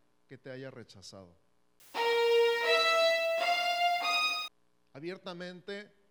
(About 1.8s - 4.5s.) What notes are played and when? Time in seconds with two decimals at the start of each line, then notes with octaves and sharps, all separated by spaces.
1.94 A#4
2.65 E5
3.39 F5
4.03 D#6